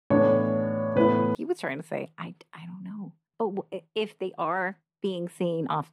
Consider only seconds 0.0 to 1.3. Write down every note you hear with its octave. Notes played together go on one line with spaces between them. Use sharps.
A2 E3 B3 D4 C#5
A2 E3 B3 E4 B4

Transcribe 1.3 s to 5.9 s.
he was trying to say. I, I don't know. But if they are being seen off